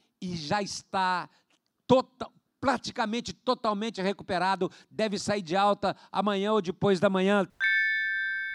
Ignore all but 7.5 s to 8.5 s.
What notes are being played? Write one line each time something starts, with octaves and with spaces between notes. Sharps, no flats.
G6 A6 C#7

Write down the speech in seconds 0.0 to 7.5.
e já está total, praticamente totalmente recuperado, deve sair de alta amanhã ou depois da manhã.